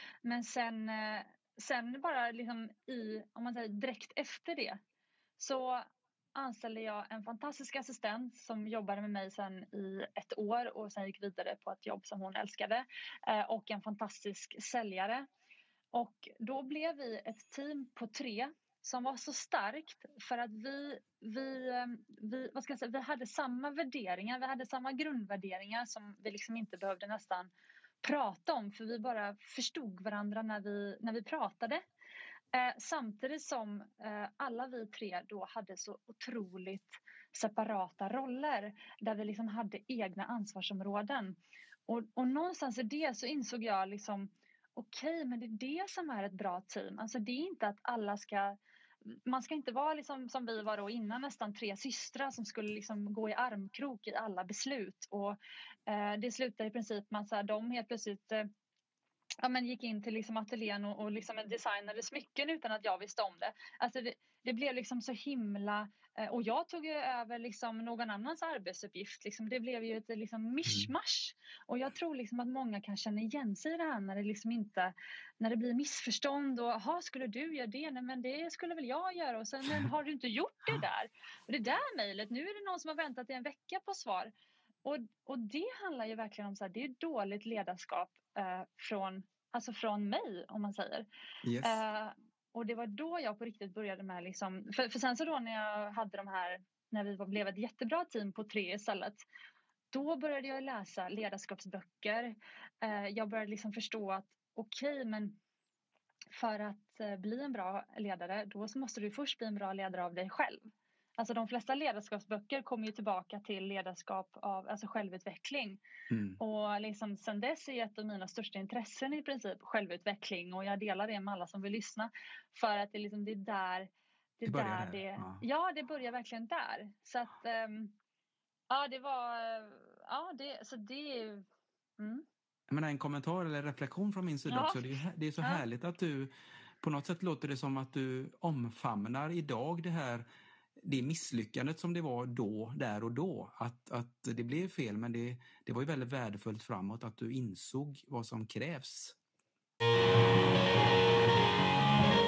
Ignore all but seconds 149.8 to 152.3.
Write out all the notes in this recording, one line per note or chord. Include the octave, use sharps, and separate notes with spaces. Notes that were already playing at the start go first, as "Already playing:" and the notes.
Already playing: A#2 A#4
F#3
A#2
F#3
A#2 C#5
A#4
F#3 G#4
A#4
A#2
F#3
A#4
F#2 G#4
C#3
G#3
F#2
C#5
A#4